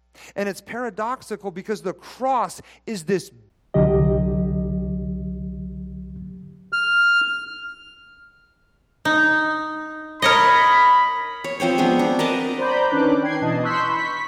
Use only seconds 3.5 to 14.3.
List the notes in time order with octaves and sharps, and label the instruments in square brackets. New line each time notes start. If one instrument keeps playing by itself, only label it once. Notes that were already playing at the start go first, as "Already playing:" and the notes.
[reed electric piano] C2 D3 F#3 G4 D#5
[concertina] F6
[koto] D#4
[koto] A#4 C#5 D#5 [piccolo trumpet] B5
[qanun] C#5
F3 C4 C5 C#5
G#3 B3 C4 D4
D4
A#4 B4 D#5 A5
[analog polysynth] C5 D5 A#5 B5 G6
D#3 C#4 D4 B4 D6 F#6
G5 G#6 C7
B2 E3 D#5 A5
C6 C#6 E6 F#6 G6 B6
B5 C#6 B6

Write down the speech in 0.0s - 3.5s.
And it's paradoxical because the cross is this